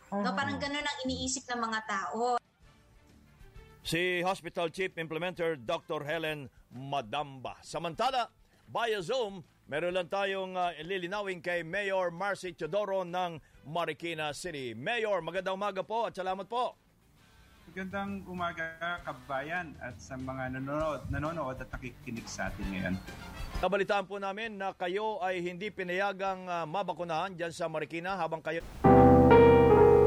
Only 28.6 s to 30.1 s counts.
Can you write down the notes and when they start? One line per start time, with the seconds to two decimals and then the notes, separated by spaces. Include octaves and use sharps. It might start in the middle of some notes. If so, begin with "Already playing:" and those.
28.84 E2 C3 G3 G4
29.31 A#4
29.70 G#4
29.77 A#4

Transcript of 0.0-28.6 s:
No, parang ganun ang iniisip ng mga tao. Si Hospital Chief Implementer Dr. Helen Madamba. Samantala, via Zoom, meron lang tayong uh, lilinawin kay Mayor Marcy Teodoro ng Marikina City. Mayor, magandang umaga po at salamat po. Magandang umaga kabayan at sa mga nanonood, nanonood at nakikinig sa atin ngayon. Nabalitaan po namin na kayo ay hindi pinayagang uh, mabakunahan dyan sa Marikina habang kayo